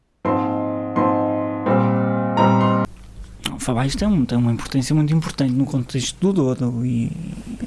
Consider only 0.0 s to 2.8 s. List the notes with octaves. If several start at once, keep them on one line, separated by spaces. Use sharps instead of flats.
G#2 F3 C4 C6
G#2 F3 C4 C6
A#2 G3 C4
A#2 G3 C4 A#5
C6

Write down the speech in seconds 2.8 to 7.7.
Fabaios tem, tem uma importância muito importante no contexto do Douro e